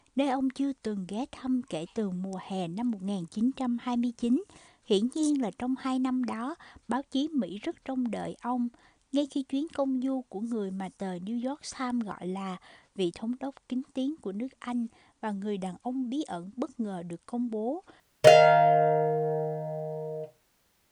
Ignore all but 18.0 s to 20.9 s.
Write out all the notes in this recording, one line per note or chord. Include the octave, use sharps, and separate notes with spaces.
D#3 F5